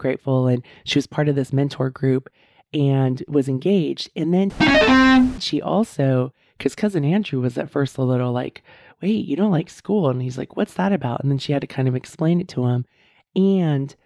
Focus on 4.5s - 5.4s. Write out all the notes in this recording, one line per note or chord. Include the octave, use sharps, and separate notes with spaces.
D#4
C#4
D#5
A4
C4